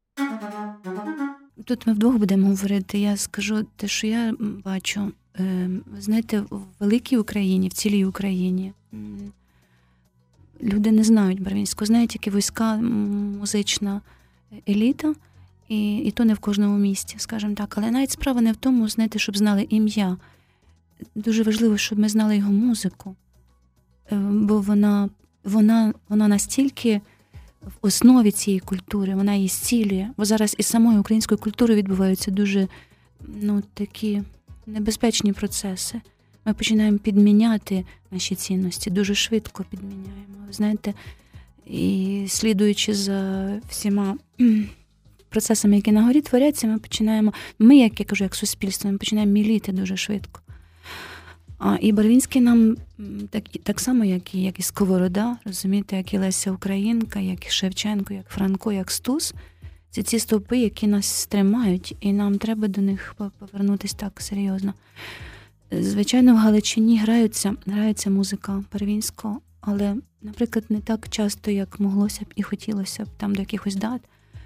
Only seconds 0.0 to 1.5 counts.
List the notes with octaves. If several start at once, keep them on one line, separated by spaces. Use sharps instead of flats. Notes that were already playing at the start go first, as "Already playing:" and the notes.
C#4
A3
G#3
G#3
F#3
G#3
D#4
C#4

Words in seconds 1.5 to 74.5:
Тут ми вдвох будемо говорити. Я скажу те, що я бачу. Ем, ви знаєте, в великій Україні, в цілій Україні люди не знають Барвінську, знають тільки війська, музична еліта, і і то не в кожному місті, скажімо так. Але навіть справа не в тому, знаєте, щоб знали ім'я. Дуже важливо, щоб ми знали його музику, е, бо вона вона, вона настільки в основі цієї культури, вона її зцілює. Бо зараз із самої української культури відбуваються дуже ну, такі небезпечні процеси ми починаємо підміняти наші цінності, дуже швидко підміняємо. Знаєте, і слідуючи за всіма процесами, які на горі творяться, ми починаємо, ми, як я кажу, як суспільство, ми починаємо міліти дуже швидко. А і Барвінський нам так так само, як і як і Сковорода, розумієте, як і Леся Українка, як і Шевченко, як Франко, як Стус. Це ці стовпи, які нас стримають, і нам треба до них повернутися так серйозно. Звичайно, в Галичині граються, грається музика первінського, але, наприклад, не так часто, як моглося б і хотілося б там до якихось дат.